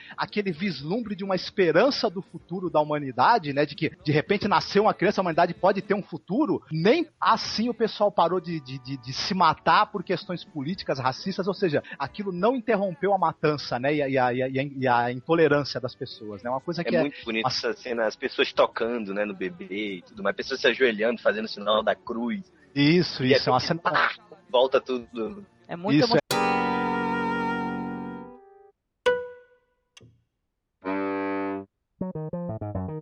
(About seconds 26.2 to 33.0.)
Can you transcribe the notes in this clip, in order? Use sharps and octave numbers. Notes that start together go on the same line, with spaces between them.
F#1 B3 G4 G#4 A#4 D5
B4
G2
F#3
D#3
F3
A2
G#2
F#2
D#3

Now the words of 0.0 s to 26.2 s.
aquele vislumbre de uma esperança do futuro da humanidade, né? De que de repente nasceu uma criança, a humanidade pode ter um futuro, nem assim o pessoal parou de, de, de, de se matar por questões políticas, racistas, ou seja, aquilo não interrompeu a matança, né? E a, e a, e a, e a intolerância das pessoas, né? Uma coisa que É é, muito bonita essa cena, as pessoas tocando, né, no bebê e tudo mais, pessoas se ajoelhando, fazendo o sinal da cruz. Isso, E isso, é uma cena. Volta tudo. É muito Isso, é.